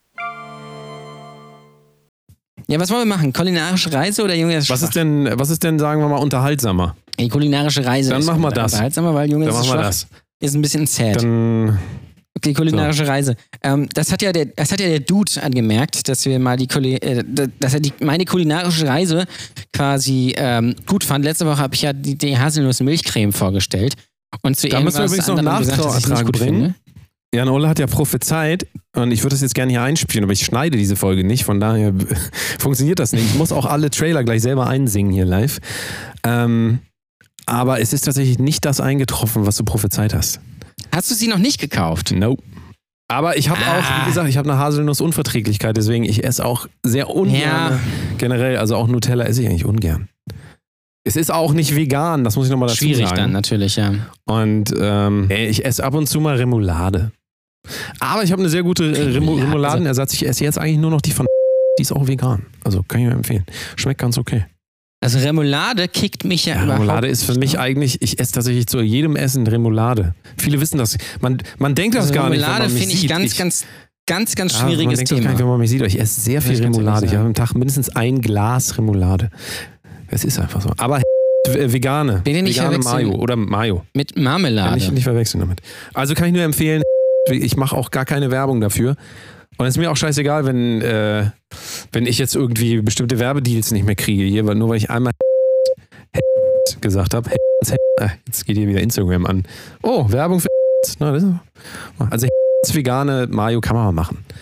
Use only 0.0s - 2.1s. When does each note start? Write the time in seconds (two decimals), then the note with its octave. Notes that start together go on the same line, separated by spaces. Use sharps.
0.18 D2 A3 F5 C6 D6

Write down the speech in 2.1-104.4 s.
Ja, was wollen wir machen? Kulinarische Reise oder Junge ist Was schwach? ist denn, was ist denn, sagen wir mal, unterhaltsamer? Die kulinarische Reise. Dann ist machen wir das. Unterhaltsamer, weil Junge Dann ist machen wir das. Ist ein bisschen sad. Dann, Die kulinarische Reise. Ähm, das hat ja der, das hat ja der Dude angemerkt, dass wir mal die, Kuli äh, dass er die, meine kulinarische Reise quasi ähm, gut fand. Letzte Woche habe ich ja die, die Haselnuss-Milchcreme vorgestellt. Und zu Da müssen wir übrigens noch nicht Nachtrag bringen. finde. Jan Ole hat ja prophezeit, und ich würde das jetzt gerne hier einspielen, aber ich schneide diese Folge nicht, von daher funktioniert das nicht. Ich muss auch alle Trailer gleich selber einsingen hier live. Ähm, aber es ist tatsächlich nicht das eingetroffen, was du prophezeit hast. Hast du sie noch nicht gekauft? Nope. Aber ich habe Ah. auch, wie gesagt, ich habe eine Haselnussunverträglichkeit, deswegen ich esse auch sehr ungern. Ja. Generell, also auch Nutella esse ich eigentlich ungern. Es ist auch nicht vegan, das muss ich nochmal dazu Schwierig sagen. dann natürlich, ja. Und ähm, ey, ich esse ab und zu mal Remoulade. Aber ich habe eine sehr gute äh, Remo Remoulade. Remouladenersatz. Ich esse jetzt eigentlich nur noch die von die ist auch vegan. Also kann ich mir empfehlen. Schmeckt ganz okay. Also Remoulade kickt mich ja, Ja, überhaupt Remoulade ist für nicht, mich ne? eigentlich, ich esse tatsächlich zu jedem Essen Remoulade. Viele wissen das. Man, man denkt das Also gar nicht. Remoulade man mich finde ich ganz, ganz, ganz, ganz Ja, man schwieriges denkt das gar Thema. nicht, wenn man mich sieht. Ich esse sehr viel ich Remoulade. Ich habe am Tag mindestens ein Glas Remoulade. Es ist einfach so. Aber vegane. Bitte nicht vegane. Mayo oder Mayo. Mit Marmelade. ich nicht verwechseln damit. Also kann ich nur empfehlen, ich mache auch gar keine Werbung dafür. Und es ist mir auch scheißegal, wenn, äh, wenn ich jetzt irgendwie bestimmte Werbedeals nicht mehr kriege, hier, weil nur weil ich einmal gesagt habe. Jetzt geht hier wieder Instagram an. Oh, Werbung für Also vegane Mayo kann man machen.